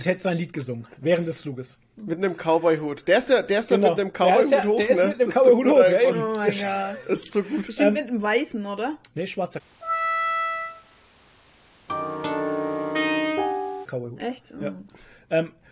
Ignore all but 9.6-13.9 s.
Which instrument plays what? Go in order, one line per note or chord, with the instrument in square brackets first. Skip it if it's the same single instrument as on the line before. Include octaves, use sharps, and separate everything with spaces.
[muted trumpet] E5
[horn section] F#2 D3 D#3 [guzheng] G5 [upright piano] D6
[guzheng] D4 A4
[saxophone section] D#4
[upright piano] G4 F#5 G#5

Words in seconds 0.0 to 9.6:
hätte sein Lied gesungen. Während des Fluges. Mit einem Cowboy-Hut. Der ist ja, der ist ja Genau. mit einem Der ist ja- Cowboy-Hut hoch, der ist ne? mit einem so Cowboy-Hut hoch, einfach. ey. Oh mein Gott. Das ist so gut. Bestimmt mit einem Weißen, oder? Nee, schwarzer